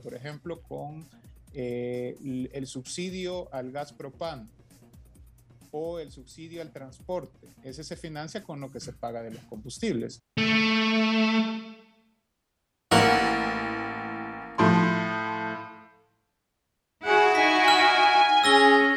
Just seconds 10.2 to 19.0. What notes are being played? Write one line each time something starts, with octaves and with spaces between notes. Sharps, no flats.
A3
A1 A#3 A#4 F#5
A2 F3 C6
E4 F#4 G#4 F#5
D#4 G#5 B6
F6
C#4 G#4 E6 A#6 G7